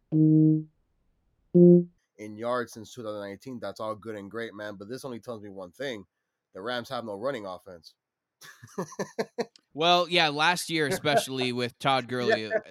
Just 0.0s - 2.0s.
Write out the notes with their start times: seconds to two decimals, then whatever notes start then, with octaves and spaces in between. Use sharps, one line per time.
0.13 D#3
1.54 F3